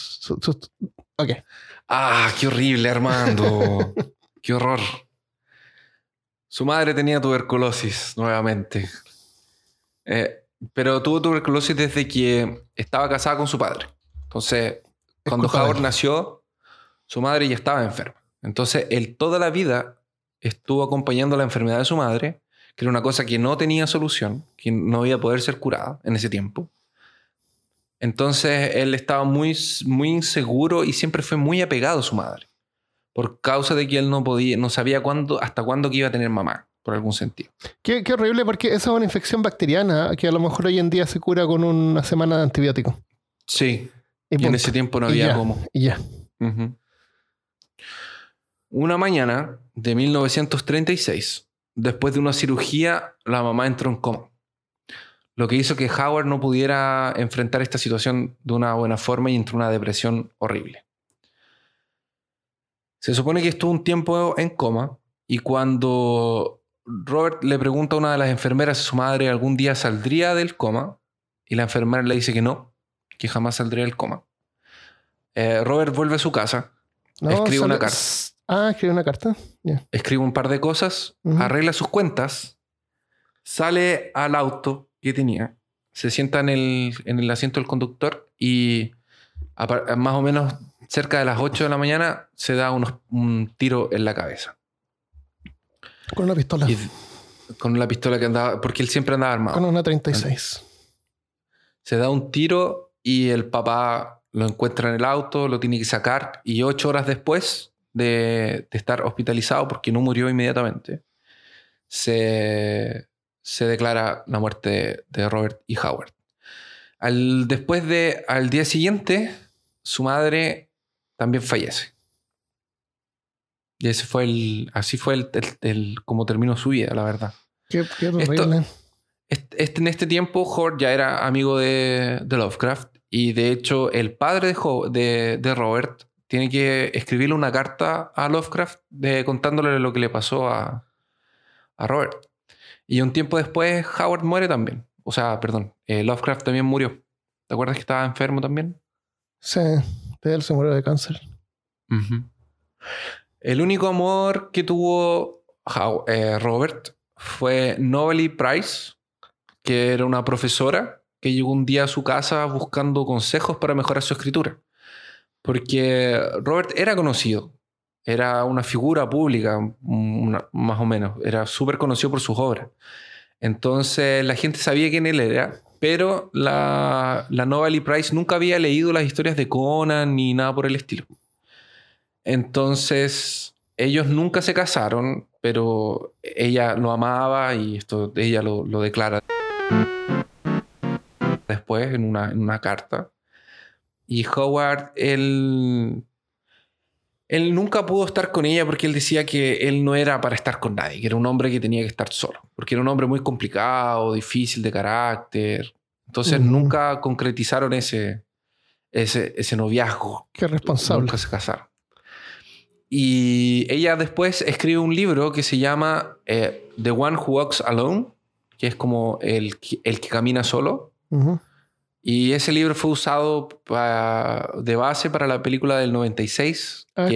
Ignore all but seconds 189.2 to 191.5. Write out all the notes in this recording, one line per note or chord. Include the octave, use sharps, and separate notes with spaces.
A#4
A4
G#4
G4
A2 F3 A3 F#4
C#3 F3 A3 C4
D#3 F#3 A3 C#4
C#3 F3 A#3
C3 E3 G3 B3 F4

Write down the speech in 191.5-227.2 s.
después en una, en una carta. Y Howard, él, él nunca pudo estar con ella porque él decía que él no era para estar con nadie, que era un hombre que tenía que estar solo, porque era un hombre muy complicado, difícil de carácter. Entonces Ujú. nunca concretizaron ese, ese, ese noviazgo. Qué responsable. Nunca se casaron. Y ella después escribe un libro que se llama eh, The One Who Walks Alone, que es como el, que- el que camina solo. Ujú. Y ese libro fue usado pa- de base para la película del 96, Ah, que